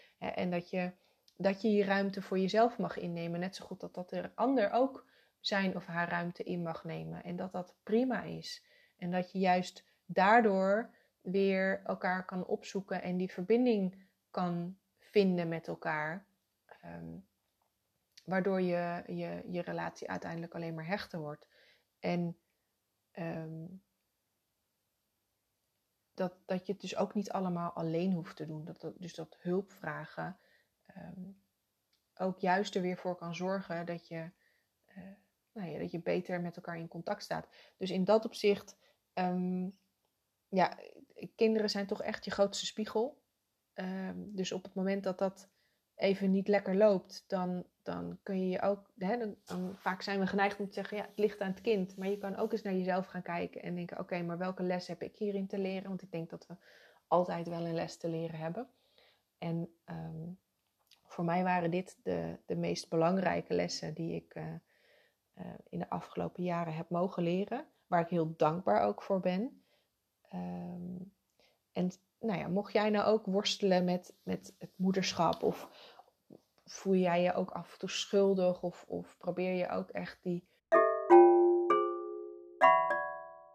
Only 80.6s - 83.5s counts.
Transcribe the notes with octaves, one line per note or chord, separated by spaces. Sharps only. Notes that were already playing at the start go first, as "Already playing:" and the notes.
G4 A4 D#5 E5
F4 C#5 G5 A5
G#4 C5
D5 E5 F#5 B5 C#6
D5